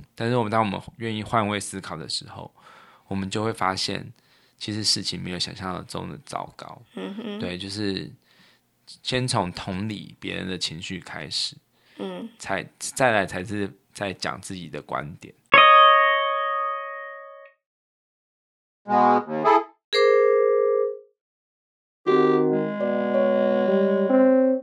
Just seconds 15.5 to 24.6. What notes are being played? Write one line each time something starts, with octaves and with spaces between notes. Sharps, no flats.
C#5 D#5
B2 G#3
D#2
E4 G#4 A4
G#4 A#4 C5 D6
D#3 C4 F#4 G4
G#3
B2 D5
C#5
G3
C4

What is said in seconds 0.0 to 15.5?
但是我们当我们愿意换位思考的时候，我们就会发现。其实事情没有想象中的糟糕，嗯哼，对，就是先从同理别人的情绪开始，嗯，才再来才是在讲自己的观点，